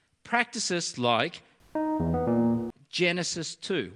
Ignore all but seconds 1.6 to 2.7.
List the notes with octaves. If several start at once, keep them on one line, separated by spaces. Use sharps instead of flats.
D#4
E2
B3
A#2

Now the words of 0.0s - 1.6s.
Practices like